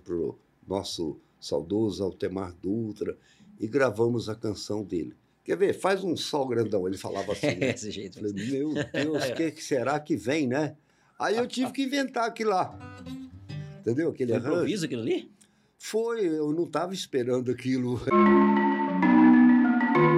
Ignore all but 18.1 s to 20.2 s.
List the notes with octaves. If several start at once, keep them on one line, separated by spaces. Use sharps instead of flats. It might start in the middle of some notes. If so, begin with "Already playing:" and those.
G#3 F4
C#4
C#4
C#4
C#4
F#3
B3 D#4
B3
B3
C#4
A#3
C#4
D#3 F4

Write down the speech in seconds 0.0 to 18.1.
para o nosso saudoso Altemar Dutra e gravamos a canção dele. Quer ver? Faz um sol grandão. Ele falava assim. Né? Esse jeito. Falei, Meu Deus, o que, que será que vem, né? Aí eu tive que inventar aquilo lá. Entendeu? Aquele Foi improviso aquilo ali? Foi, eu não estava esperando aquilo,